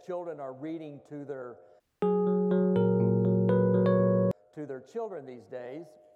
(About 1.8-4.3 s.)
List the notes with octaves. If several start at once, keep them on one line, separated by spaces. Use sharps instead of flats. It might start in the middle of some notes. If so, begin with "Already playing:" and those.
F#3 G#4
F#3
F#3
A#2 A#4
A#2
F#3
F#3 B4
F#3
C#5
A#2